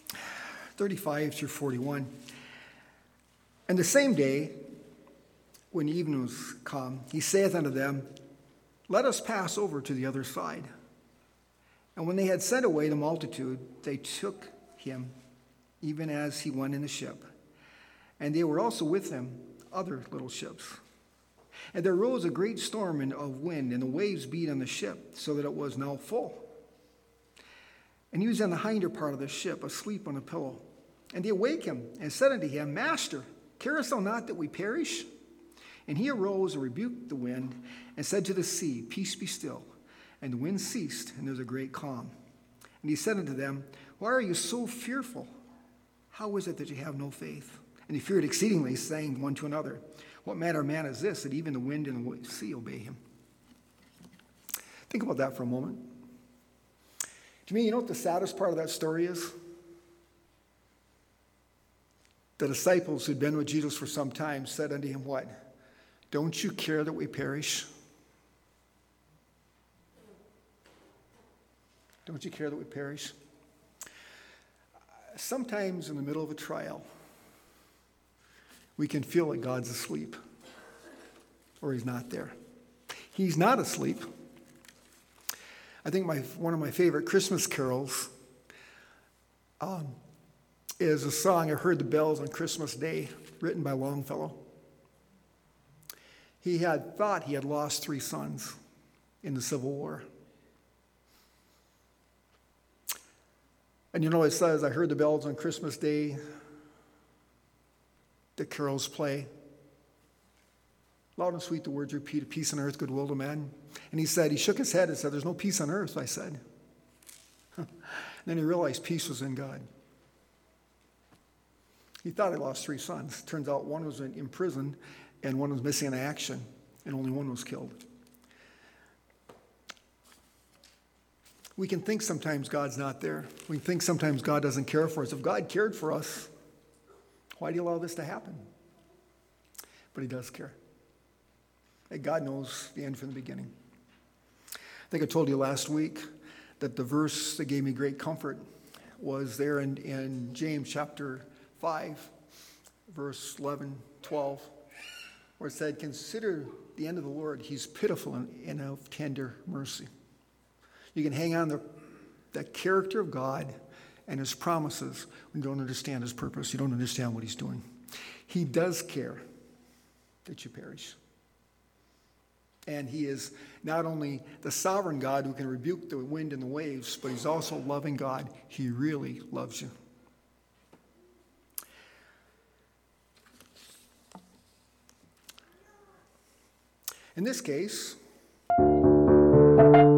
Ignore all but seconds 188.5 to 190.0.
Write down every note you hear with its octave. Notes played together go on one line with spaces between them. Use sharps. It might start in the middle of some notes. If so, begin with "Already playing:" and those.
Already playing: F5
D2
D2
D2
D3
D3 E5
F5